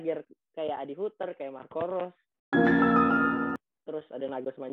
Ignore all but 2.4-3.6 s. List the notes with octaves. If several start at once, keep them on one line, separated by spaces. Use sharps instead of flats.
C#3 F3 A#3 G#6
A6
E6
D#6
F6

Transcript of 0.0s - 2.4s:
biar kayak Adi Hutter kayak Marco Ros